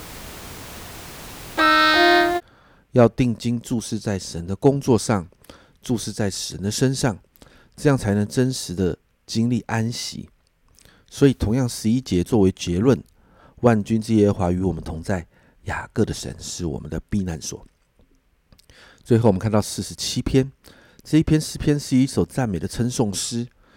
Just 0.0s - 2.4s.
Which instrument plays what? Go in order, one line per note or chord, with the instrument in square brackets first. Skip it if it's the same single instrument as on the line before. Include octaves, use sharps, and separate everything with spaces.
[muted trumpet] D#4 [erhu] E6
[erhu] F4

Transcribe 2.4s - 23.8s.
要定睛注视在神的工作上。注视在神的身上，这样才能真实的经历安息。所以，同样十一节作为结论：万军之耶和华与我们同在，雅各的神是我们的避难所。最后，我们看到四十七篇这一篇诗篇是一首赞美的称颂诗，